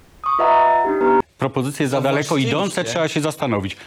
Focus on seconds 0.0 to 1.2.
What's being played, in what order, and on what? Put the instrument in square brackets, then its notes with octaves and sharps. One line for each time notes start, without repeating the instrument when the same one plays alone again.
[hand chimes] C#6 D#6
F4 B4 D#5 E5 F#5 A#5
D4 D#4 G4
B3 G4 B4 A#5 F6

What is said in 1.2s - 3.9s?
propozycje za daleko Zawłaszczyliście- idące, trzeba się zastanowić.